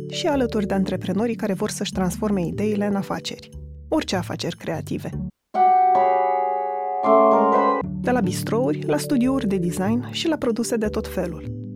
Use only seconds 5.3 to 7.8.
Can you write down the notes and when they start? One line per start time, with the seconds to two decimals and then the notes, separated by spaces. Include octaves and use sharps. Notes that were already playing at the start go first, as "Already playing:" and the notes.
5.54 F#4 G4 F#5 G5
5.95 G#4 C#5 B5
7.03 A3 C#4 C6 D6
7.31 G#3 A#4
7.52 B4 C5 G5 B5